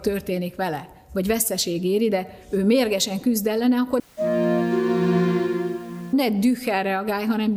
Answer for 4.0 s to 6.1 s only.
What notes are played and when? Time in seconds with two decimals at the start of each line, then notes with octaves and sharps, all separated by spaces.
4.18 F3 A#3 F4 D#5
4.71 F#4